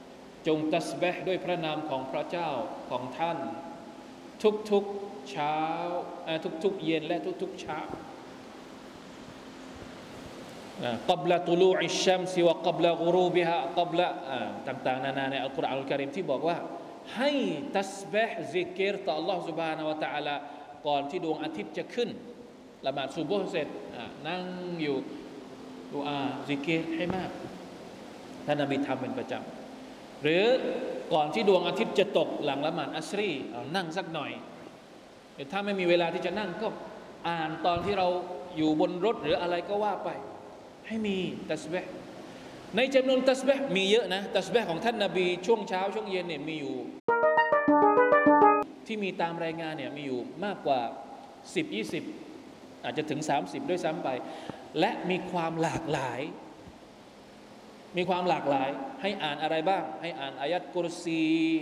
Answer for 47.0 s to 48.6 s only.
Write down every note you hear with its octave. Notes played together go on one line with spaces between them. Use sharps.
A#4
D#5
A#5
D5
D4
G#4
B4
D5
D4
G#4